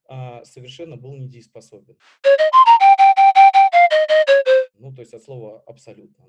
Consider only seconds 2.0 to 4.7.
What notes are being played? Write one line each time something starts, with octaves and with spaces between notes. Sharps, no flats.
C#5
D#5
C6
A#5
G5
G5
G5
G5
G5
F5
D#5
D#5
C#5
C5